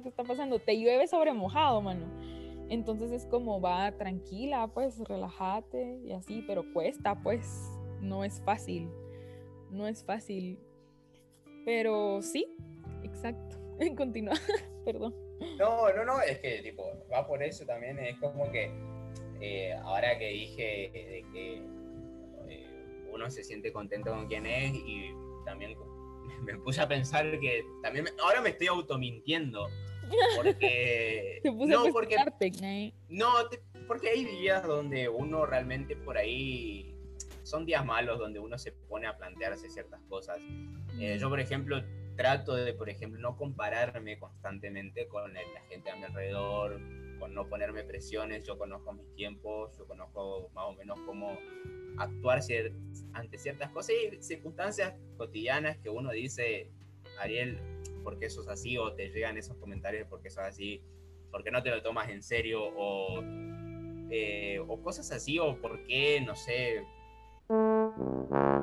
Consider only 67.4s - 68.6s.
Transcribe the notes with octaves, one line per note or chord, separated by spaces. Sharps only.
A3
C2
C#2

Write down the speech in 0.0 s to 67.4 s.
¿Qué está pasando? Te llueve sobre mojado, mano. Entonces es como, va tranquila, pues, relájate y así, pero cuesta, pues, no es fácil. No es fácil pero sí, exacto. Continúa, perdón. No, no, no, es que tipo, va por eso también, es como que eh, ahora que dije de que eh, uno se siente contento con quien es y también me puse a pensar que también ahora me estoy automintiendo porque no porque no porque hay días donde uno realmente por ahí son días malos donde uno se pone a plantearse ciertas cosas. Eh, yo, por ejemplo, trato de, por ejemplo, no compararme constantemente con la gente a mi alrededor, con no ponerme presiones. Yo conozco mis tiempos, yo conozco más o menos cómo actuar ante ciertas cosas y circunstancias cotidianas que uno dice, Ariel, ¿por qué sos así? O te llegan esos comentarios, ¿por qué sos así? ¿Por qué no te lo tomas en serio? O, eh, o cosas así, o por qué, no sé,